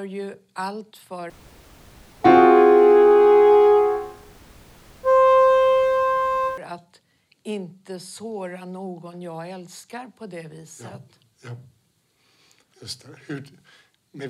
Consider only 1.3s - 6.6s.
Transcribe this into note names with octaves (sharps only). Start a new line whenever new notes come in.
C4 F4 F#4 G#4
C5